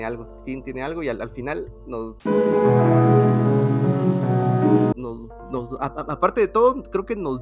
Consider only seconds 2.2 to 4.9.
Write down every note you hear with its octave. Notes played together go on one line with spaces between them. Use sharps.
G#3 B4
G#3
G#4
B2
E4
B2
G#3
G#3
C#3
C#3
F#3
F#3
B2
B2
G#3 D#4